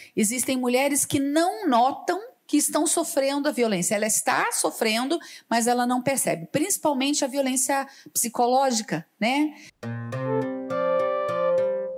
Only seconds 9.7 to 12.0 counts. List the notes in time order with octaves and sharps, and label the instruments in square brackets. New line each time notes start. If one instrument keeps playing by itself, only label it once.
[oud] A#2
C3
[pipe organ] A4
[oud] G3
[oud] F3 [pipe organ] D5
[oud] G3
F3
G3